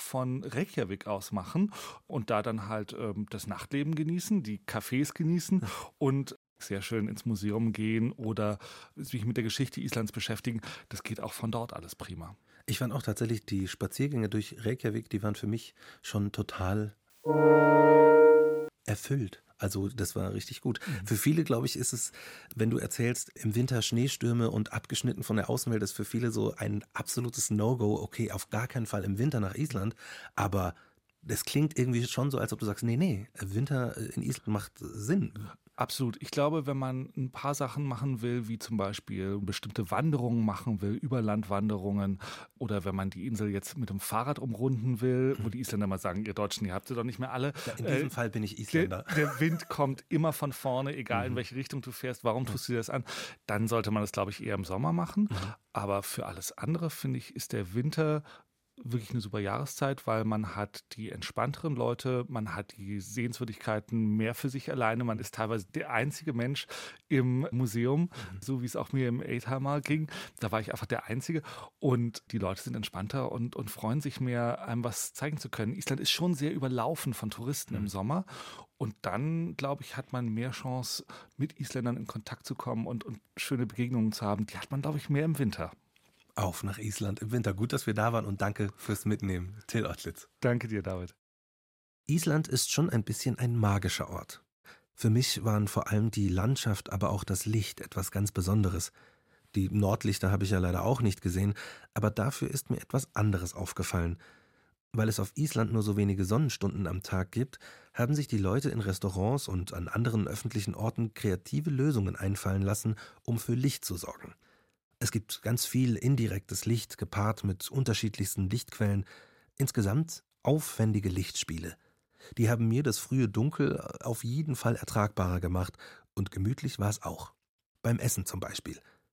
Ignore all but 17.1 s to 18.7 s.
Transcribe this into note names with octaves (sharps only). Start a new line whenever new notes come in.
D3 D#4 A#4